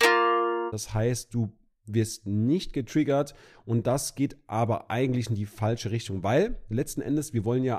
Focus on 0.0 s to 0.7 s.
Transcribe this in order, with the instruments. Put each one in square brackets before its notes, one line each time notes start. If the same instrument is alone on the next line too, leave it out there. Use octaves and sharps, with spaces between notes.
[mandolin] A#3 D4 F4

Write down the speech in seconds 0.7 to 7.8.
Das heißt, du wirst nicht getriggert und das geht aber eigentlich in die falsche Richtung, weil letzten Endes, wir wollen ja